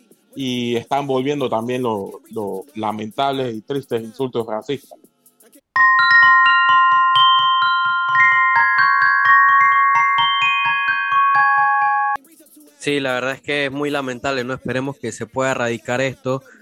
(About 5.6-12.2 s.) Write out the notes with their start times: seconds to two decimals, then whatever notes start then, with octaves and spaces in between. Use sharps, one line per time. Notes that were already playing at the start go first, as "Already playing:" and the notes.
5.76 C6 A#6
5.99 F6
6.11 A#6
6.23 C6
6.46 F6 F7
6.69 C6
6.92 C6
7.15 C6 G7
7.39 C6
7.62 F6
7.85 F6
8.09 C6
8.15 A#6
8.20 C7
8.32 C6
8.56 A#5 G#6
8.78 C#6 G6
9.02 G6 G#6
9.25 C#6 A#6
9.49 C#6
9.61 C7
9.72 C#6
9.95 A#5 C7
10.18 A#5 G7
10.42 A#5 D#7
10.65 A#5 G#6
10.88 G6
11.12 C#6
11.35 G#5 G#6
11.58 G#5
11.82 G#5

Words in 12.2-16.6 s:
Sí, la verdad es que es muy lamentable, no esperemos que se pueda erradicar esto,